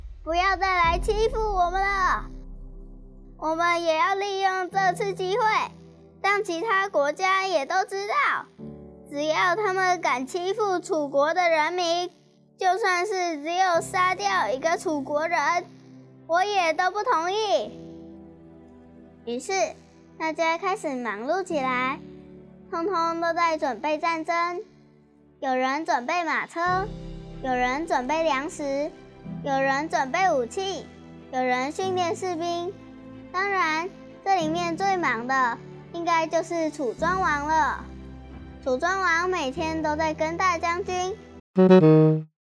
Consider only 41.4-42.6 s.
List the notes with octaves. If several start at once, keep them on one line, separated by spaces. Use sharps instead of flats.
F#3
F#3
D#3